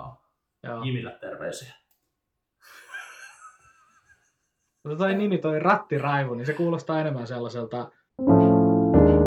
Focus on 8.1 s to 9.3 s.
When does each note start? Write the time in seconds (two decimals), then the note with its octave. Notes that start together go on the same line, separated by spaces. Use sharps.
8.19 C4
8.27 A2 F3 A3 C#4
8.94 D#2 D#3 G#3 D4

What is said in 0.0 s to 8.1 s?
ja Joo. Jimille terveisiä. Mutta toi nimi, toi Rattiraivu, niin se kuulostaa enemmän sellaiselta